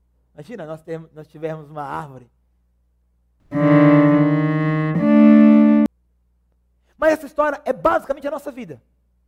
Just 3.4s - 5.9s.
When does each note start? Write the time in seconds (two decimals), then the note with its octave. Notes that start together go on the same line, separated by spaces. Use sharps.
3.54 D3 D#3
4.13 D#3
4.99 A3 D4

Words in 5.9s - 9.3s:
Mas essa história é basicamente a nossa vida.